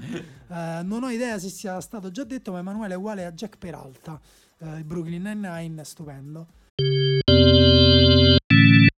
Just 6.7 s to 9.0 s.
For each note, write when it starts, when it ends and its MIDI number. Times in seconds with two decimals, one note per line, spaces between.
6.79 7.21 49
6.79 7.21 67
7.28 8.38 41
7.28 8.38 48
7.28 8.38 59
7.28 8.38 60
7.28 8.38 67
7.28 8.38 74
8.51 8.88 45
8.51 8.88 50
8.51 8.88 52
8.51 8.88 57
8.51 8.88 61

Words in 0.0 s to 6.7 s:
Eh, non ho idea se sia stato già detto, ma Emanuele è uguale a Jack Peralta. Eh, il Brooklyn Nine-Nine stupendo.